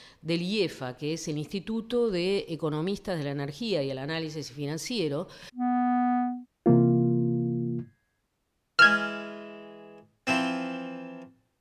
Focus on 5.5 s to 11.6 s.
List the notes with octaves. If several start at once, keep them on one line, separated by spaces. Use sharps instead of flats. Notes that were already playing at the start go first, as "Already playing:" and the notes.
B3
C3 E3 A#3 F4
E3 G#3 F6 G#6
E3 F3 C4